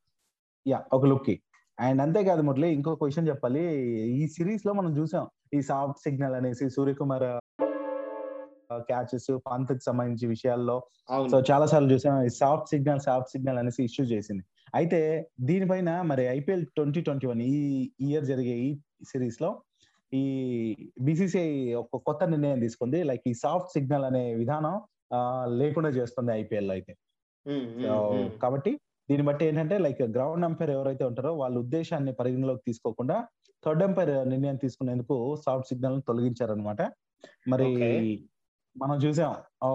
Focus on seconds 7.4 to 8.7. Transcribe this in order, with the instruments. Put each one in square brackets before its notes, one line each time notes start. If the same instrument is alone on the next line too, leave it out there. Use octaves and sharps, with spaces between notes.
[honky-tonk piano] D4 D#4 A4 C5 C#5 E5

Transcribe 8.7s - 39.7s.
క్యాచెస్ పంత్కి సంబంధించి విషయాల్లో. సో చాలా సార్లు చూసాం ఈ సాఫ్ట్ సిగ్నల్ సాఫ్ట్ సిగ్నల్ అనేసి ఇష్యూ చేసింది. అయితే దీనిపైన మరి ఐపీఎల్ ట్వంటీ ట్వంటీ వన్ ఈ ఇయర్ జరిగే ఈ సిరీస్లో ఈ బీసీసీఐ ఒక కొత్త నిర్ణయం తీసుకుంది. లైక్ ఈ సాఫ్ట్ సిగ్నల్ అనే విధానం ఆ, లేకుండా చేస్తుంది ఐపీఎల్ అయితే. కాబట్టి దీన్ని బట్టి ఏంటంటే లైక్ గ్రౌండ్ అంపైర్ ఎవరైతే ఉంటారో వాళ్ళ ఉద్దేశాన్ని పరిగణలోకి తీసుకోకుండా థర్డ్ అంపైర్ నిర్ణయం తీసుకునేందుకు సాఫ్ట్ సిగ్నల్ తొలగించారనమాట మరి. మనం చూసాం